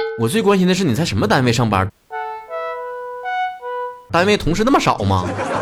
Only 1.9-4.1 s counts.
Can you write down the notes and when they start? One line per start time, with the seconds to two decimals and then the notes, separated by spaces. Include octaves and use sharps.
2.12 A4 F#5
2.49 B4 E5
3.24 F#5
3.62 B4